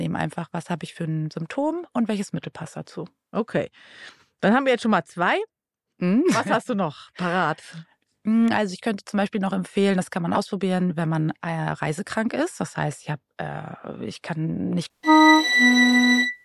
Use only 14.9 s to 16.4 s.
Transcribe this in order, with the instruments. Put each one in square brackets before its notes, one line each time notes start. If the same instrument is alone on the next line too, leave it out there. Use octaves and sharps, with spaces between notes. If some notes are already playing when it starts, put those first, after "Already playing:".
[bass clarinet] D#4 [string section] B6
[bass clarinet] B3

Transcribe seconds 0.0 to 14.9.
eben einfach, was habe ich für ein Symptom und welches Mittel passt dazu. Okay. Dann haben wir jetzt schon mal zwei. Mhm. Was hast du noch parat? Hm, also ich könnte zum Beispiel noch empfehlen, das kann man ausprobieren, wenn man äh, reisekrank ist. Das heißt, ich, hab, äh, ich kann nicht